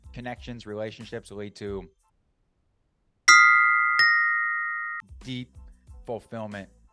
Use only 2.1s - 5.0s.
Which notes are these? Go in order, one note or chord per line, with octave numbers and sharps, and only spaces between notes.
D#6 F6 B6 C7
A#6